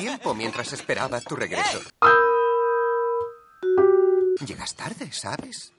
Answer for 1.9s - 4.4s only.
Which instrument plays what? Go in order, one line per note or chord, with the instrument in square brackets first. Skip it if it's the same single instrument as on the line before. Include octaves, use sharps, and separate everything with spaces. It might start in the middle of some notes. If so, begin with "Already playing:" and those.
[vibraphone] A#4 B5 [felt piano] D#6 E6 G6
[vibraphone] F#4
[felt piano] G4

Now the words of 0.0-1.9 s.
tiempo mientras esperaba tu regreso.